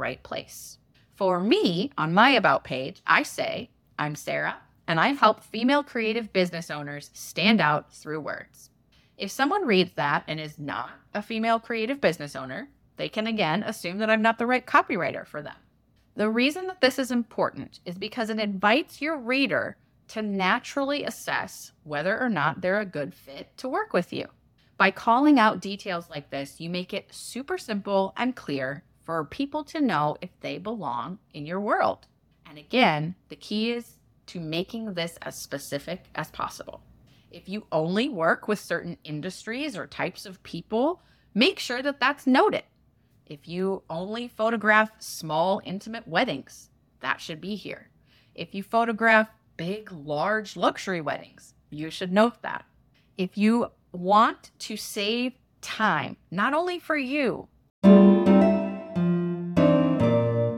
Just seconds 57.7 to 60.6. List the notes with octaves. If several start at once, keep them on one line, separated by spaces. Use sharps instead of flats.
G3 A3 B3 E4 F4 G#4
G3 C4 D#4 F4
E5
F3
E3 C4 D4 D#4
A#2 D5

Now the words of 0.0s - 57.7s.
right place. For me, on my About page, I say, I'm Sarah, and I help female creative business owners stand out through words. If someone reads that and is not a female creative business owner, they can again assume that I'm not the right copywriter for them. The reason that this is important is because it invites your reader to naturally assess whether or not they're a good fit to work with you. By calling out details like this, you make it super simple and clear for people to know if they belong in your world. And again, the key is to making this as specific as possible. If you only work with certain industries or types of people, make sure that that's noted. If you only photograph small, intimate weddings, that should be here. If you photograph big, large luxury weddings, you should note that. If you want to save time, not only for you